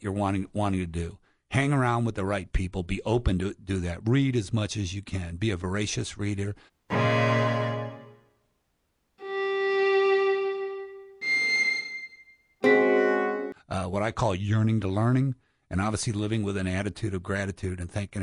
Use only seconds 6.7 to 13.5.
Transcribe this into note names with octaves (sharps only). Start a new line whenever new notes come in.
A#2 C#3 G#3 D5
G4
C7
G#3 C4 C#4 F#4 G#4 B6